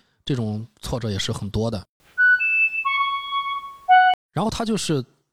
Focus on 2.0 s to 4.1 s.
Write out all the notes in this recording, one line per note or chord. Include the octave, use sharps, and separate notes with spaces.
F#6
E7
C#6
C#6
F#5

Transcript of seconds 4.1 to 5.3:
然后他就是